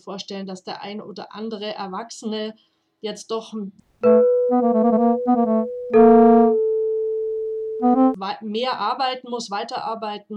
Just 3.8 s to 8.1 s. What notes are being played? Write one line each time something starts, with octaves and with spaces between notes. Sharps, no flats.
A3 B4
B3
A#3
A3
A#3
A3
A#3
B3
A#3
A3
A#3 A4
B3
C4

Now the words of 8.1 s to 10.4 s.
mehr arbeiten muss, weiterarbeiten